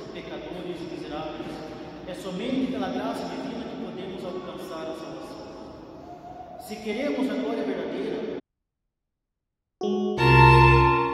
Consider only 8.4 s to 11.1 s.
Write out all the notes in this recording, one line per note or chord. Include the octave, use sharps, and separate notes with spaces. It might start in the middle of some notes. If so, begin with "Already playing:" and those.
G#3 F#4
C2 C3 C#4 F4 A#4 A5